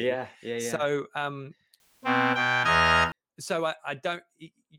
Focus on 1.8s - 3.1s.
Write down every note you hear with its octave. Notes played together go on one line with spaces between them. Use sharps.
B2 C4
B2 G5
E2 D#5 F6 G#6